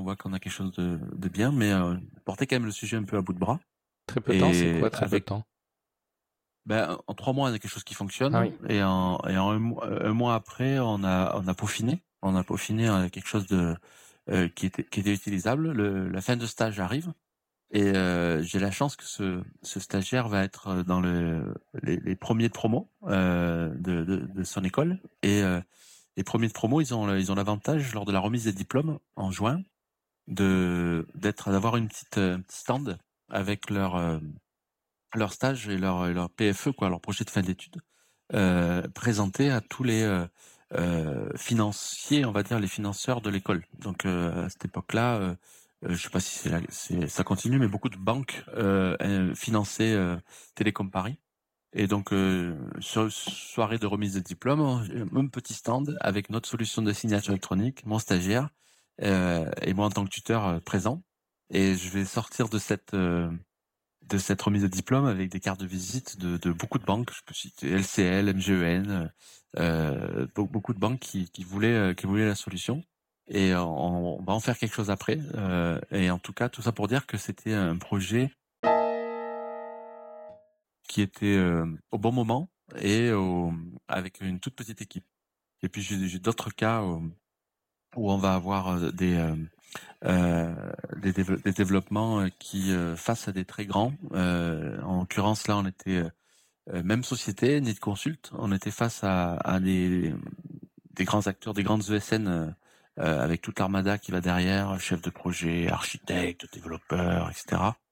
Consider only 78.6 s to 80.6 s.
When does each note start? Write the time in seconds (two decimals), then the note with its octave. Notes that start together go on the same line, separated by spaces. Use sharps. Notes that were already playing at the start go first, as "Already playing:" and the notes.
78.63 A#3 D#5 E5 G#5 A5